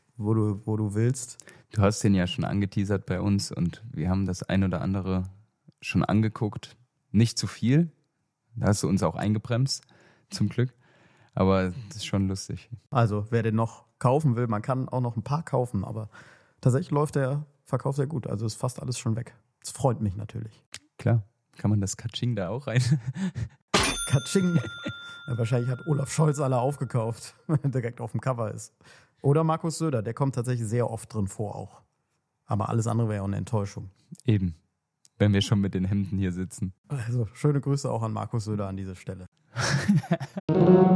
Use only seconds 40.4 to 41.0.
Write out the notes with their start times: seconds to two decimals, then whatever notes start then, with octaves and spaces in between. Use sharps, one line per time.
40.49 D#3
40.55 F#3
40.61 F3
40.67 F#3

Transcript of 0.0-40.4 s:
wo du, wo du willst. Du hast den ja schon angeteasert bei uns und wir haben das ein oder andere schon angeguckt. Nicht zu viel. Da hast du uns auch eingebremst, zum Glück. Aber das ist schon lustig. Also, wer den noch kaufen will, man kann auch noch ein paar kaufen, aber tatsächlich läuft der Verkauf sehr gut. Also ist fast alles schon weg. Das freut mich natürlich. Klar. Kann man das Katsching da auch rein? Katsching. Ja, wahrscheinlich hat Olaf Scholz alle aufgekauft, wenn er direkt auf dem Cover ist. Oder Markus Söder, der kommt tatsächlich sehr oft drin vor auch. Aber alles andere wäre ja auch eine Enttäuschung. Eben. Wenn wir schon mit den Hemden hier sitzen. Also schöne Grüße auch an Markus Söder an dieser Stelle.